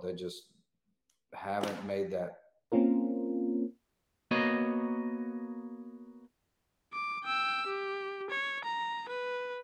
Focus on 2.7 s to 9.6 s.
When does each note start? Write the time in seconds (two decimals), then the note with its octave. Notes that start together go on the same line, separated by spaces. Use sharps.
2.72 A#3 C4 C#4 F4 A#4
4.31 A#3 B3 F#4 C#5 D#5
6.93 D6
7.24 G5 E6
7.67 G4
8.30 C#5
8.65 A#5
9.09 B4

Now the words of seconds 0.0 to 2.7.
They just haven't made that